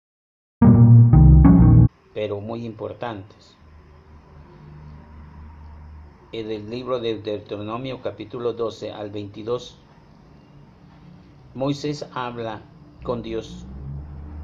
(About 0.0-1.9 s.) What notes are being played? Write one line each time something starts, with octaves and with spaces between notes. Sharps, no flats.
B2 G3 A#3
A#2
C2 D#3
D1 F3 G3 C#4
A#1 E2 D#3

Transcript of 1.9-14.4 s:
pero muy importantes. En el libro de Deuteronomio capítulo 12 al 22, Moisés habla con Dios